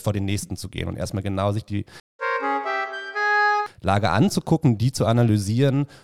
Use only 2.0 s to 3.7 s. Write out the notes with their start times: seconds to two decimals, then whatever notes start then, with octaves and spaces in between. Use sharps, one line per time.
2.21 A#4 C5 C#5
2.42 C#4 G#4
2.65 G4 E5
2.92 G6
3.15 G#4 G#5